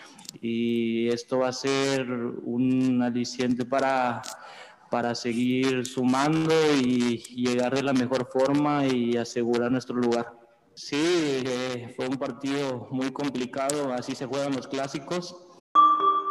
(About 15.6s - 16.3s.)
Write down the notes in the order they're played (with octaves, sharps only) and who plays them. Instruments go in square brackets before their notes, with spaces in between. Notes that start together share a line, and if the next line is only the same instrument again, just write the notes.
[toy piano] D#4 D6
G4 D6